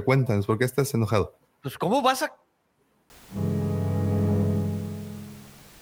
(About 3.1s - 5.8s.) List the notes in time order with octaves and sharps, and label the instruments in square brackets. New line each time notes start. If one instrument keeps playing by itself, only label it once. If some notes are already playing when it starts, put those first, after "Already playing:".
[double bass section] G2 C#3 E3 G#3 A3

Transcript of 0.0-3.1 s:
Cuéntanos, ¿por qué estás enojado? Pues, ¿cómo vas a